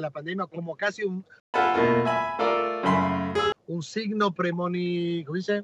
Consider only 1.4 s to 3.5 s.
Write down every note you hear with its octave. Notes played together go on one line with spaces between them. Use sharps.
F4 A4 F#5 G#5 A5 B5
B2 A3 A#3 F4
E5 G#5 B5
A3 F4 A4 A#4 D5
F#2 C#3 A3 B5 C6
G#4 E6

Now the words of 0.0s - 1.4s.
la pandemia, como casi un,